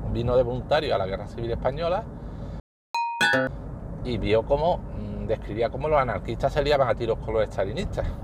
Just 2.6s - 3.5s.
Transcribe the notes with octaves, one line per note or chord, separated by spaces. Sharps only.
A#5
G#5 A5 F#6 G#6 A6
C3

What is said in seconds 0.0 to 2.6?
vino de voluntario a la guerra civil española